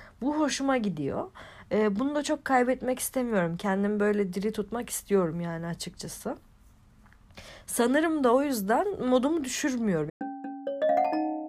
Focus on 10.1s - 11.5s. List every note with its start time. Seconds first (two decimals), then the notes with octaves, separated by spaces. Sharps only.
10.21 C#4
10.44 C#4
10.67 C#5
10.82 D#5
10.89 C#4 F5
10.97 F#5
11.04 A5
11.12 D#4 A#5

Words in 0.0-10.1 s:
Bu hoşuma gidiyor. Bunu da çok kaybetmek istemiyorum. Kendimi böyle diri tutmak istiyorum yani açıkçası. Sanırım da o yüzden modumu düşürmüyorum.